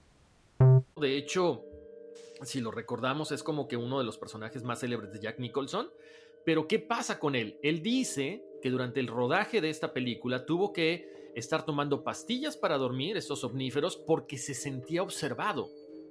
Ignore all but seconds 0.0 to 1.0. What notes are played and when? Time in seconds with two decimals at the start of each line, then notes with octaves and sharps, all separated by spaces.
0.60 C3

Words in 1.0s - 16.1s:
De hecho, si lo recordamos, es como que uno de los personajes más célebres de Jack Nicholson. Pero ¿qué pasa con él? Él dice que durante el rodaje de esta película tuvo que estar tomando pastillas para dormir, estos omníferos, porque se sentía observado.